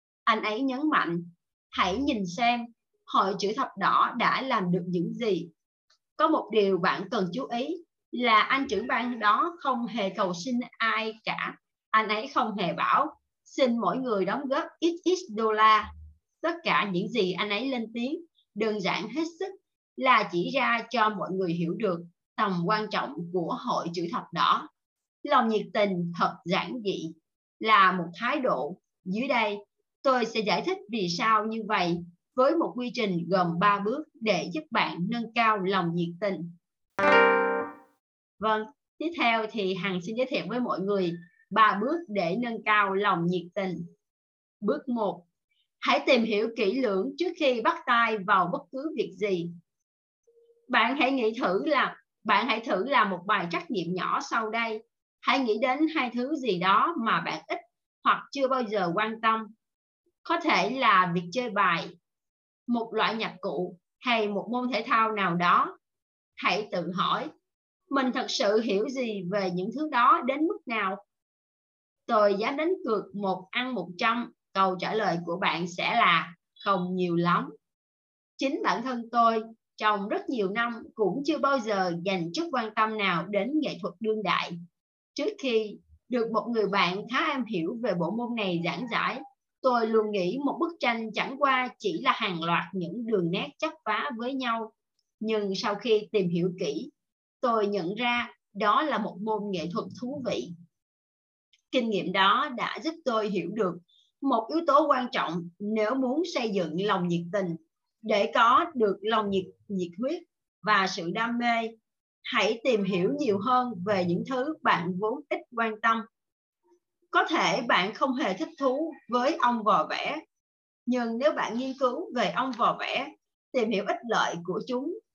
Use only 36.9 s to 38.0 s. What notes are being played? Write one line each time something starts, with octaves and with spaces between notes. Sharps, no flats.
G3 C4 D4 A#4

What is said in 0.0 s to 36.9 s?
Anh ấy nhấn mạnh, hãy nhìn xem hội chữ thập đỏ đã làm được những gì. Có một điều bạn cần chú ý là anh trưởng ban đó không hề cầu xin ai cả. Anh ấy không hề bảo, xin mỗi người đóng góp ít ít đô la. Tất cả những gì anh ấy lên tiếng, đơn giản hết sức là chỉ ra cho mọi người hiểu được tầm quan trọng của hội chữ thập đỏ lòng nhiệt tình, thật giản dị là một thái độ dưới đây, tôi sẽ giải thích vì sao như vậy với một quy trình gồm 3 bước để giúp bạn nâng cao lòng nhiệt tình.